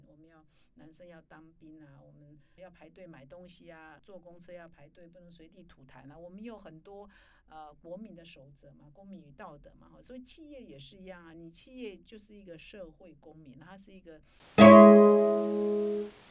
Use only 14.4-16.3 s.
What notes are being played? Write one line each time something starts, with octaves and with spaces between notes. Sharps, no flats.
G#3 E4 C#5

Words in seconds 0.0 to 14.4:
我们要男生要当兵啊，我们要排队买东西啊，坐公车要排队，不能随地吐痰啊，我们有很多。呃，国民的守则嘛，公民与道德嘛，哈，所以企业也是一样啊。你企业就是一个社会公民，它是一个